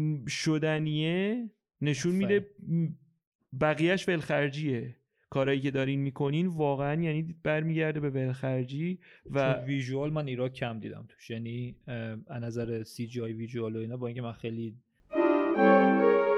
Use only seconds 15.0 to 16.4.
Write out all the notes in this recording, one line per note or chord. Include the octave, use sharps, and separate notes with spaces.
D4 E4 F4 G4 D#5
G3 C4 E4 A4 C#5 G5
G#4 A#4 C#5